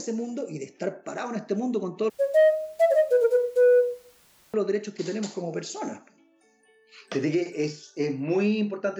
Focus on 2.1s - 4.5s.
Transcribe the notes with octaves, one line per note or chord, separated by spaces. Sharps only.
C#5
D#5
E5
C#5
D#5
B4
A#4
B4
B4